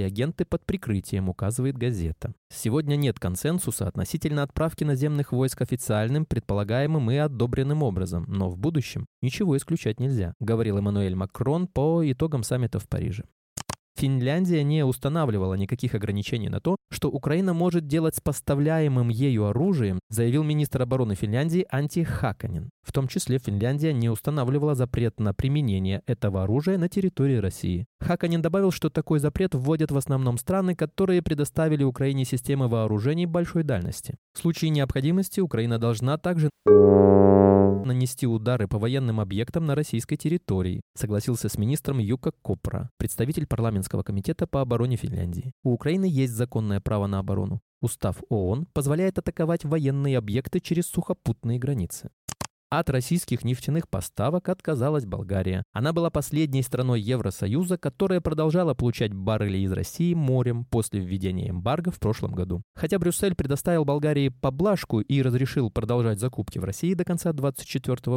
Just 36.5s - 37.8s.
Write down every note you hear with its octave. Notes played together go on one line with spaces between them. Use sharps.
G2 G#4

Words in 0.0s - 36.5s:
агенты под прикрытием, указывает газета. Сегодня нет консенсуса относительно отправки наземных войск официальным, предполагаемым и одобренным образом, но в будущем ничего исключать нельзя, говорил Эммануэль Макрон по итогам саммита в Париже. Финляндия не устанавливала никаких ограничений на то, что Украина может делать с поставляемым ею оружием, заявил министр обороны Финляндии Анти Хаканин. В том числе Финляндия не устанавливала запрет на применение этого оружия на территории России. Хаканин добавил, что такой запрет вводят в основном страны, которые предоставили Украине системы вооружений большой дальности. В случае необходимости Украина должна также